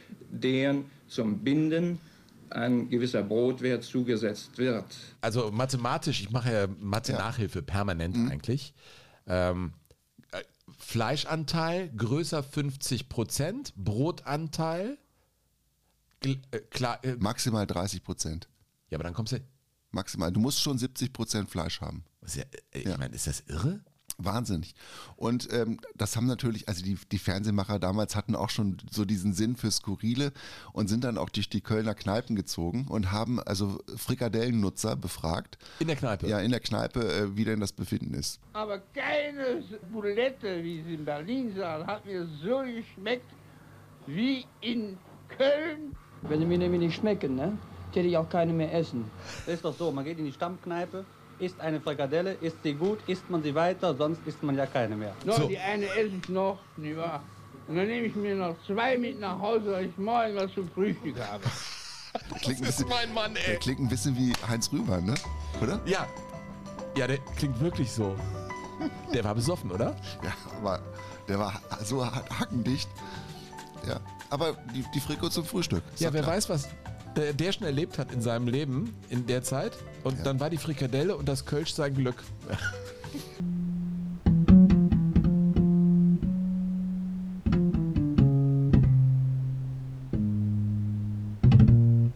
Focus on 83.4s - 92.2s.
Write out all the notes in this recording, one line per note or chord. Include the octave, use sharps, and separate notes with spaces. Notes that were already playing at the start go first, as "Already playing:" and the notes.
Already playing: F3
E3
F#3
F3
E3
E3
F3
F3
F#3
F#3
F3
E3
D3
C#3
C#3
C3
G#2
B2
A#2
A2
A#2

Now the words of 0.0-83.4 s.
deren zum Binden ein gewisser Brotwert zugesetzt wird. also mathematisch, ich mache ja Mathe-Nachhilfe permanent eigentlich. Ähm, äh, Fleischanteil größer 50 Prozent, Brotanteil klar. Äh, Maximal 30 Prozent. ja, aber dann kommst du. Maximal. Du musst schon 70 Prozent Fleisch haben. Ist ja, äh, ich Ja. meine, ist das irre? Wahnsinnig. Und ähm, das haben natürlich, also die, die Fernsehmacher damals hatten auch schon so diesen Sinn für Skurrile und sind dann auch durch die Kölner Kneipen gezogen und haben also Frikadellennutzer befragt. In der Kneipe. Ja, in der Kneipe, äh, wie denn das Befinden ist. Aber keine Bulette, wie sie in Berlin sagen, hat mir so geschmeckt wie in Köln. Wenn sie mir nämlich nicht schmecken, ne, hätte ich auch keine mehr essen. Das ist doch so, man geht in die Stammkneipe, isst eine Frikadelle, isst sie gut, isst man sie weiter, sonst isst man ja keine mehr. Noch die eine esse ich noch, nicht wahr? Und dann nehme ich mir noch zwei mit nach Hause, weil ich morgen was zum Frühstück habe. Klingt Das ist bisschen, mein Mann, der ey. klingt ein bisschen wie Heinz Rühmann, ne? Oder? Ja. Ja, der klingt wirklich so. Der war besoffen, oder? Ja, aber der war so ha- hackendicht. Ja, aber die, die Friko zum Frühstück. Ja, wer weiß, was der, der schon erlebt hat in seinem Leben in der Zeit. Und dann war die Frikadelle und das Kölsch sein Glück.